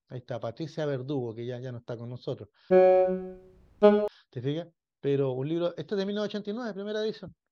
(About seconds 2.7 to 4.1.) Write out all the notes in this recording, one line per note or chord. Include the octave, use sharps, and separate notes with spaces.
F#3
G#3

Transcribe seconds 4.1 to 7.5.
¿Te fijas? Pero un libro, este es de 1989, primera edición.